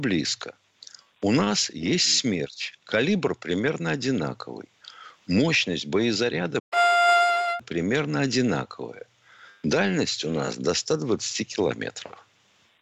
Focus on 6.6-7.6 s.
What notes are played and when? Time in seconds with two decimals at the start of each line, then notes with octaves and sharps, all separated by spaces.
6.74 F5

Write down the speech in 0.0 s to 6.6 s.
близко. У нас есть смерч. Калибр примерно одинаковый. Мощность боезаряда